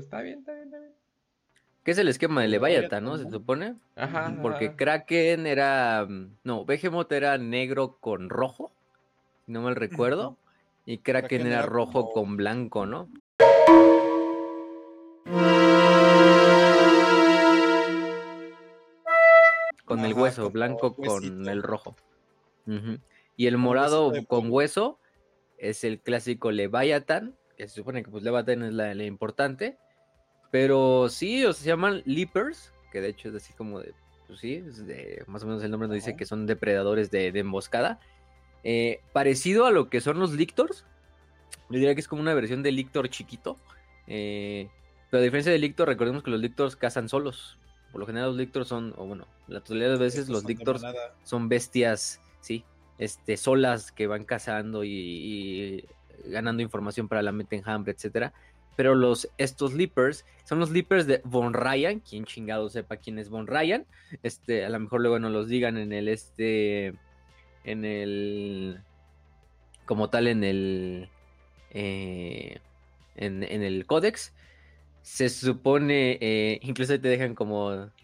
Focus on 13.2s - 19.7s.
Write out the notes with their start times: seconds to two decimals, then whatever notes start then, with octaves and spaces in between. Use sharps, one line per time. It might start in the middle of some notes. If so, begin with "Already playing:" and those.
13.40 A#4 C#5 D#5 E5 A#5
13.67 E4 B5
15.30 F3 E4 A#4
19.08 E5